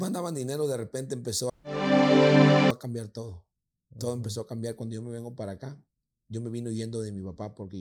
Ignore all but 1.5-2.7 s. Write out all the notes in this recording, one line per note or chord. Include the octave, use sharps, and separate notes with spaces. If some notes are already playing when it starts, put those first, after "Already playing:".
D3 G3 C4 D5